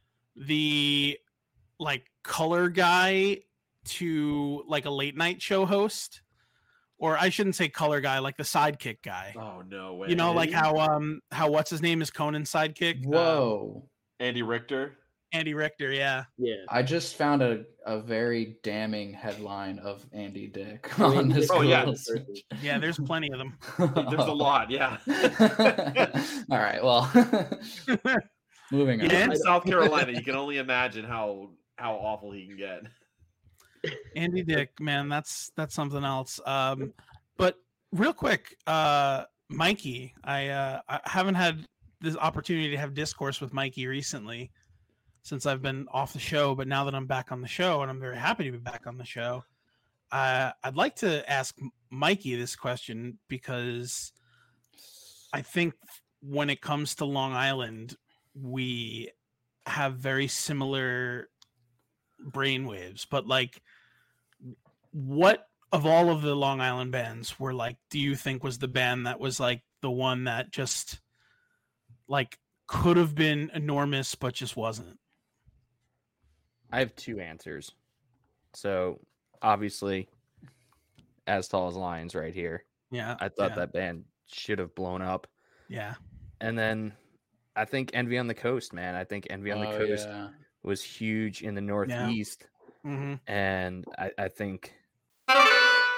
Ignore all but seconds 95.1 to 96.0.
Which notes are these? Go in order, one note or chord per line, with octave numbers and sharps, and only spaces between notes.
C4
C#4
D5
A4
B4